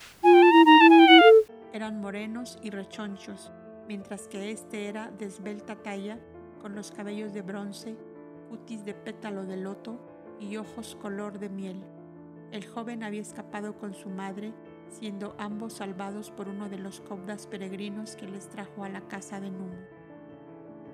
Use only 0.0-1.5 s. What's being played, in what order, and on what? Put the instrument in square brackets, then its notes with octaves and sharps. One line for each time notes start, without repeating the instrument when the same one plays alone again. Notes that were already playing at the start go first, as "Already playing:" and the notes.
[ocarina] F4 [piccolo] G#5
[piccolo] G5
A5
[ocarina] E4 [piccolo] A#5
[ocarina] D#4 [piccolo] A#5
[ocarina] E4 [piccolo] A5
[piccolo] G#5
G5
[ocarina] E4 [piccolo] F#5
[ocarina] A4 [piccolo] F5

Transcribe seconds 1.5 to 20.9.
eran morenos y rechonchos, mientras que éste era de esbelta talla, con los cabellos de bronce, cutis de pétalo de loto y ojos color de miel. El joven había escapado con su madre siendo ambos salvados por uno de los cobdas peregrinos que les trajo a la casa de Numo.